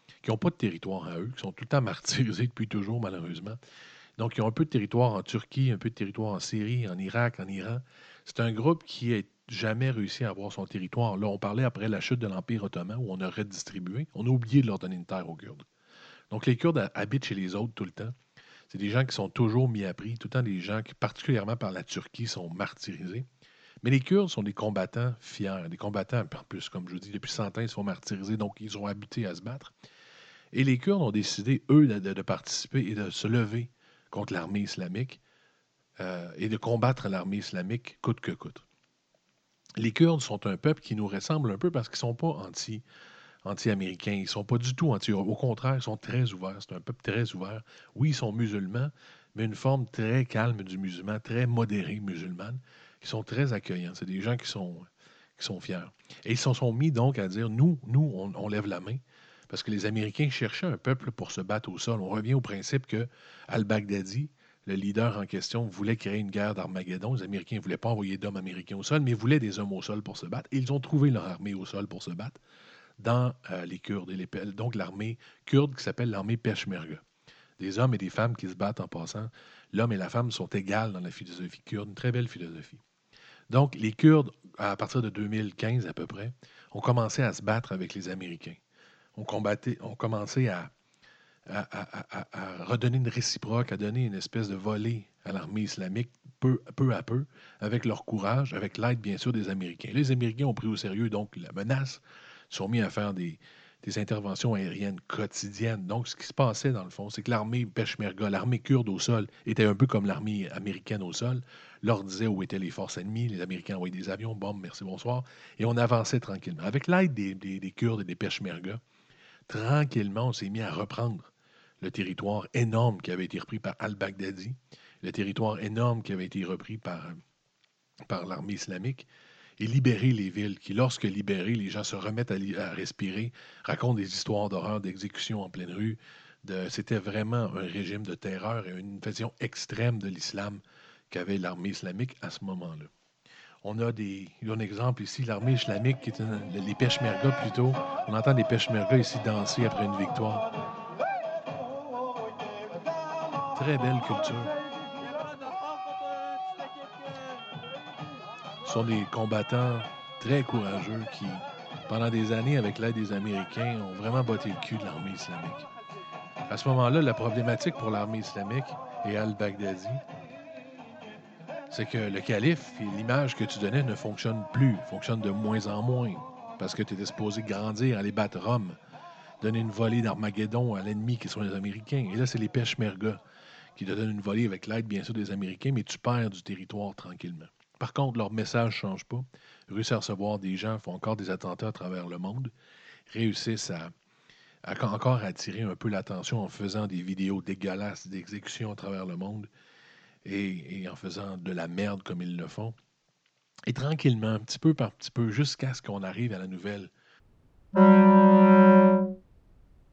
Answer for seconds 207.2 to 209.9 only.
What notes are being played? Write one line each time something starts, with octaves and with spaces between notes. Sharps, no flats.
F#3 G3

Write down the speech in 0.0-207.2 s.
qui n'ont pas de territoire à eux, qui sont tout le temps martyrisés depuis toujours, malheureusement. Donc, ils ont un peu de territoire en Turquie, un peu de territoire en Syrie, en Irak, en Iran. C'est un groupe qui n'a jamais réussi à avoir son territoire. Là, on parlait après la chute de l'Empire ottoman, où on a redistribué. On a oublié de leur donner une terre aux Kurdes. Donc, les Kurdes habitent chez les autres tout le temps. C'est des gens qui sont toujours mis à prix, tout le temps des gens qui, particulièrement par la Turquie, sont martyrisés. Mais les Kurdes sont des combattants fiers, des combattants, en plus, comme je vous dis, depuis 100 ans, ils se font martyriser, donc ils ont habité à se battre. Et les Kurdes ont décidé, eux, de, participer et de se lever contre l'armée islamique euh, et de combattre l'armée islamique coûte que coûte. Les Kurdes sont un peuple qui nous ressemble un peu parce qu'ils ne sont pas anti, anti-américains. Ils ne sont pas du tout anti. Au contraire, ils sont très ouverts. C'est un peuple très ouvert. Oui, ils sont musulmans, mais une forme très calme du musulman, très modérée musulmane qui sont très accueillants. C'est des gens qui sont, qui sont fiers. Et ils se sont mis donc à dire, nous, nous, on, lève la main. Parce que les Américains cherchaient un peuple pour se battre au sol. On revient au principe que al-Baghdadi, le leader en question, voulait créer une guerre d'Armageddon. Les Américains ne voulaient pas envoyer d'hommes américains au sol, mais voulaient des hommes au sol pour se battre. Et ils ont trouvé leur armée au sol pour se battre dans euh, les Kurdes. Et les, donc l'armée kurde qui s'appelle l'armée Peshmerga. Des hommes et des femmes qui se battent en passant. L'homme et la femme sont égales dans la philosophie kurde. Une très belle philosophie. Donc, les Kurdes, à partir de 2015 à peu près, ont commencé à se battre avec les Américains. On, combattait, ont commencé à, redonner une réciproque, à donner une espèce de volée à l'armée islamique peu, à peu, avec leur courage, avec l'aide bien sûr des Américains. Les Américains ont pris au sérieux donc la menace sont mis à faire des, interventions aériennes quotidiennes. Donc, ce qui se passait, dans le fond, c'est que l'armée Peshmerga, l'armée kurde au sol, était un peu comme l'armée américaine au sol. Leur disait où étaient les forces ennemies. Les Américains envoyaient des avions, bombes, merci, bonsoir. Et on avançait tranquillement. Avec l'aide des, des, Kurdes et des Peshmerga, tranquillement, on s'est mis à reprendre le territoire énorme qui avait été repris par al-Baghdadi, le territoire énorme qui avait été repris par, par l'armée islamique et libérer les villes, qui, lorsque libérées, les gens se remettent à, respirer, racontent des histoires d'horreur, d'exécution en pleine rue. C'était vraiment un régime de terreur et une vision extrême de l'islam qu'avait l'armée islamique à ce moment-là. On a des, un exemple ici, l'armée islamique, qui est les Peshmerga plutôt. On entend des Peshmerga ici danser après une victoire. Très belle culture. Ce sont des combattants très courageux qui, pendant des années, avec l'aide des Américains, ont vraiment botté le cul de l'armée islamique. À ce moment-là, la problématique pour l'armée islamique et al-Baghdadi, c'est que le calife et l'image que tu donnais ne fonctionnent plus, fonctionnent de moins en moins, parce que tu étais supposé grandir, aller battre Rome, donner une volée d'Armageddon à l'ennemi qui sont les Américains. Et là, c'est les Peshmerga qui te donnent une volée avec l'aide, bien sûr, des Américains, mais tu perds du territoire tranquillement. Par contre, leur message ne change pas. Réussissent à recevoir des gens, font encore des attentats à travers le monde, réussissent à, encore attirer un peu l'attention en faisant des vidéos dégueulasses d'exécution à travers le monde et, en faisant de la merde comme ils le font. Et tranquillement, petit peu par petit peu, jusqu'à ce qu'on arrive à la nouvelle